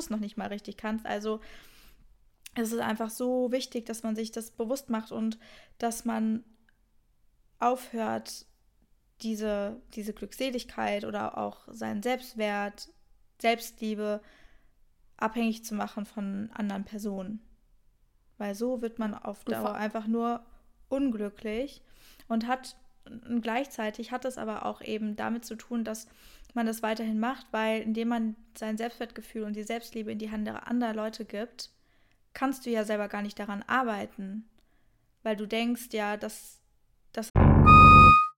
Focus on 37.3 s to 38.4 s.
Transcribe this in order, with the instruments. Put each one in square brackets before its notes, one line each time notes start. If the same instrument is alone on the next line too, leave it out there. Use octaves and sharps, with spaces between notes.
[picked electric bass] F#1 D2
[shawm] D#6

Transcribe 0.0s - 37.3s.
es noch nicht mal richtig kannst. Also es ist einfach so wichtig, dass man sich das bewusst macht und dass man aufhört, diese, diese Glückseligkeit oder auch seinen Selbstwert, Selbstliebe abhängig zu machen von anderen Personen. Weil so wird man auf Dauer einfach nur unglücklich und hat und gleichzeitig hat es aber auch eben damit zu tun, dass man das weiterhin macht, weil indem man sein Selbstwertgefühl und die Selbstliebe in die Hände anderer Leute gibt, kannst du ja selber gar nicht daran arbeiten, weil du denkst ja, dass, dass